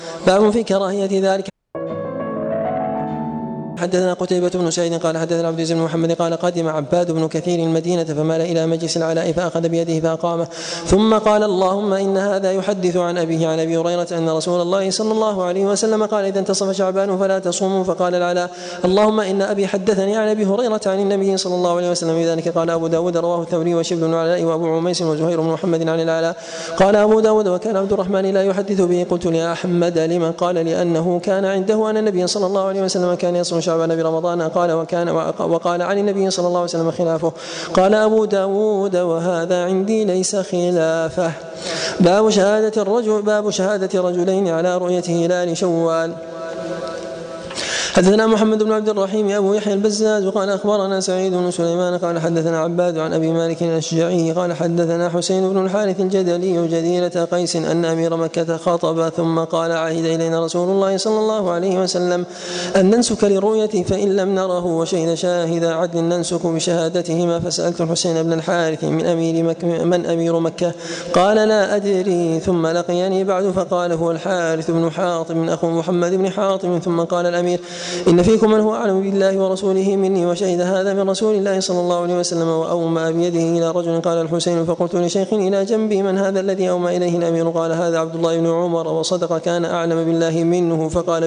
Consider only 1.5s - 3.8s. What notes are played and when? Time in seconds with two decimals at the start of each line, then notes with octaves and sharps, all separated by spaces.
1.75 E3 C#5
1.90 G#2 C#5
2.05 C4 C5
2.20 A3 C#5
2.35 E3 D#5
2.50 G#2 E5
2.65 C4 F#5
2.80 A3 G#5
2.95 D#3 A5
3.10 D#2
3.25 D#2
3.40 F#3
3.56 D#3